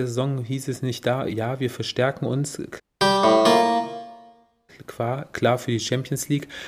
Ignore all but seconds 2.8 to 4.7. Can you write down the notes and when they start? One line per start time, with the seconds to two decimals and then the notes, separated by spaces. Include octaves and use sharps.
3.01 G3 G4
3.24 A2
3.45 A#3 F4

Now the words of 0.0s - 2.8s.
der Saison hieß es nicht da, ja, wir verstärken uns